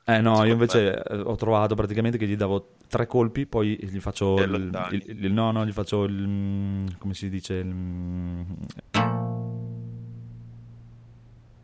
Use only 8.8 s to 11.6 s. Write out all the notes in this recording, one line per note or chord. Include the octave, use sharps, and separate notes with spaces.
A#2 F3 A3